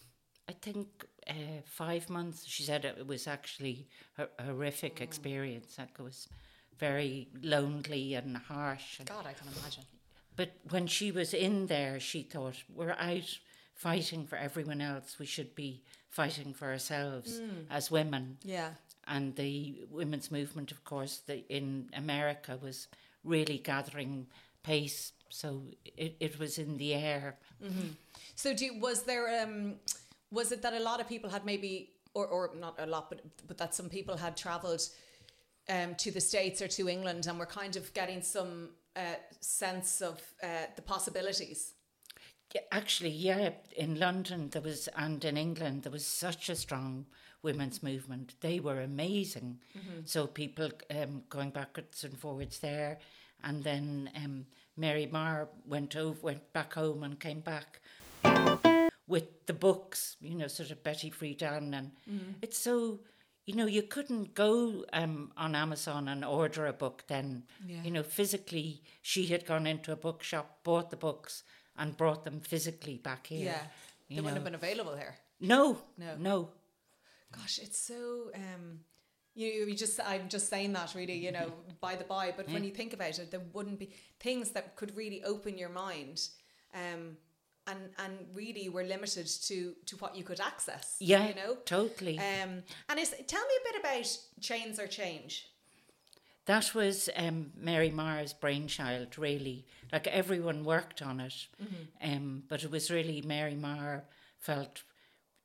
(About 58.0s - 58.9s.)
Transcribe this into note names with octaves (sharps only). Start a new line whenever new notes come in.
F#2 E3 A3 C4 D5
C5
D5
E4